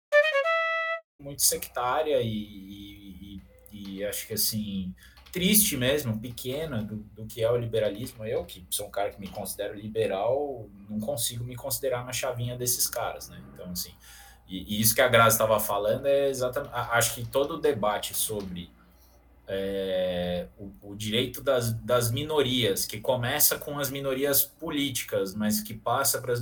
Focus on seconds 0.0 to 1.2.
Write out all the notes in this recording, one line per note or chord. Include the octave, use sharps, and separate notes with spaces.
D5
D#5
C#5
E5